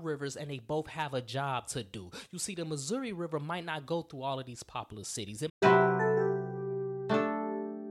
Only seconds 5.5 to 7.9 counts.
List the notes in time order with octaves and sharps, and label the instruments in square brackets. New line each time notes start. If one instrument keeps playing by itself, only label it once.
[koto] C3 F#3 C4 E4 B4 [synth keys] G4
[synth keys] G4
A4
G4
[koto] A3 D4 A4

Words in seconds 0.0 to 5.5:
rivers and they both have a job to do. You see, the Missouri River might not go through all of these popular cities, it